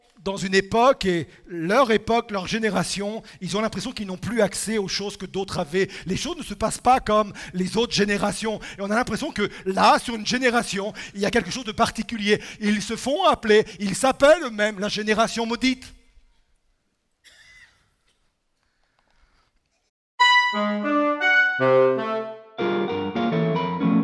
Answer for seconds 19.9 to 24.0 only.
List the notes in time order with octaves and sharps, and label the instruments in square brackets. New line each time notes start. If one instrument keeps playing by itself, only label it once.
[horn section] B5
G#3
D4
F#5
C3
A3
[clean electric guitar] G3 F4 G#4 A#4 F5
G2 A#4 F#5
A#3 F4 G#4 C#5 F5
E3 A4 C#5 E5
F2 A#4 B5
F3 F#3 A3 B3 C#4